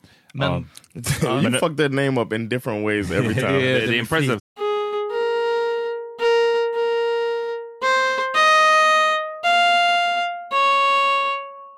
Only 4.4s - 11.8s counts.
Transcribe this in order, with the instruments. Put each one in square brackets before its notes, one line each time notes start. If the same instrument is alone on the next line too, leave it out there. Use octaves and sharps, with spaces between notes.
[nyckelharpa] G#4
A#4
A#4
A#4
C5
D#5
F5
C#5